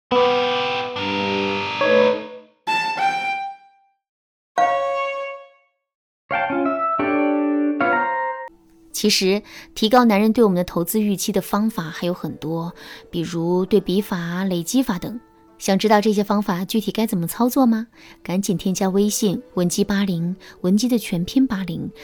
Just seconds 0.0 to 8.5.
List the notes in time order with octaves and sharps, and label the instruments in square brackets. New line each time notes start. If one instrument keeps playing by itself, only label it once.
[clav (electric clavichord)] B3 [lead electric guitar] E4 G4
[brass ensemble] G2 [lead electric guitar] D4 A#4
[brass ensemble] A3 D#4 B4 [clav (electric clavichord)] C#5
[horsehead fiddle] A5
G5
[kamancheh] C#5 [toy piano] F5
[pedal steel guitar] C#5 F5 G5 A5
C#4 F4
E5
D4 G4 A4 C#5 D5
B3 F4 C#5 F5
C5 A#5